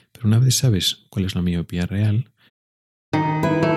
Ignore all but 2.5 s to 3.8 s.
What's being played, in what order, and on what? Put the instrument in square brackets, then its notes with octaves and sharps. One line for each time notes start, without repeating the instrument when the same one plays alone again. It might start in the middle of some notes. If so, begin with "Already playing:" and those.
[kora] D#3
[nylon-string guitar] E4 B4
[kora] A3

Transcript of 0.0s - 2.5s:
Pero una vez sabes cuál es la miopía real,